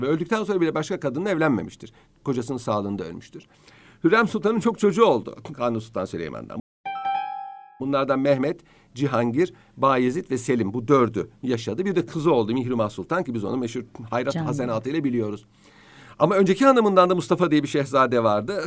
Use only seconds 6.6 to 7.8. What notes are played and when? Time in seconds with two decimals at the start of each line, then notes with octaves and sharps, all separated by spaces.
6.85 G5
6.95 E6
7.05 G5
7.15 G#5